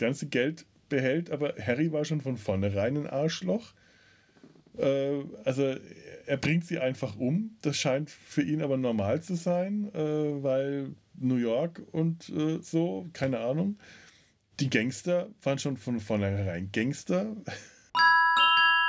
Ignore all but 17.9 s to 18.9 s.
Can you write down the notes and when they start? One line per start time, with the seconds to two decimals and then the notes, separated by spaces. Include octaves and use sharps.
17.95 B5 E6 G#6
18.37 E6 F7 G7
18.57 G#6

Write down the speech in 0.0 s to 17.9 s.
ganze Geld behält, aber Harry war schon von vornherein ein Arschloch. Äh, also er bringt sie einfach um. Das scheint für ihn aber normal zu sein, äh, weil New York und äh, so, keine Ahnung. Die Gangster waren schon von vornherein Gangster.